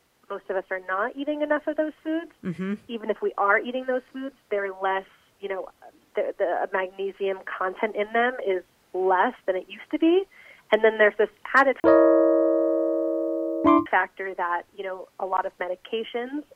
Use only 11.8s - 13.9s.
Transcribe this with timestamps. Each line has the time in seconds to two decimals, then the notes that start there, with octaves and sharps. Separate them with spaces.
11.84 E4 A#4 C#5 D#5
13.64 D4 E4 C6 D6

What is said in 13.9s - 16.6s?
factor that, you know, a lot of medications